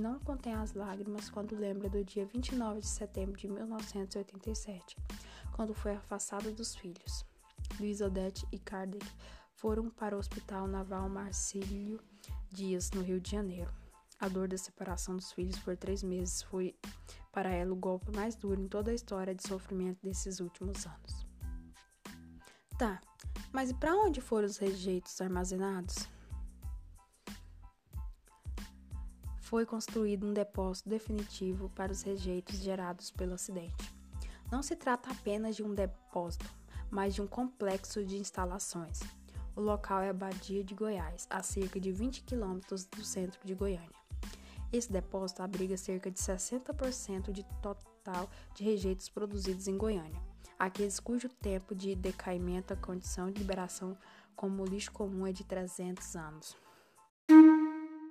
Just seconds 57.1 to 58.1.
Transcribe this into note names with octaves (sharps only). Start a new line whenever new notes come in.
D#4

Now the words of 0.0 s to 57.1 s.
não contém as lágrimas quando lembra do dia 29 de setembro de 1987, quando foi afastada dos filhos. Luiz Odete e Kardec foram para o Hospital Naval Marcílio Dias, no Rio de Janeiro. A dor da separação dos filhos por três meses foi para ela o golpe mais duro em toda a história de sofrimento desses últimos anos. Tá, mas e para onde foram os rejeitos armazenados? Foi construído um depósito definitivo para os rejeitos gerados pelo acidente. Não se trata apenas de um depósito, mas de um complexo de instalações. O local é a Badia de Goiás, a cerca de 20 quilômetros do centro de Goiânia. Esse depósito abriga cerca de 60% de total de rejeitos produzidos em Goiânia, aqueles cujo tempo de decaimento à condição de liberação como lixo comum é de 300 anos.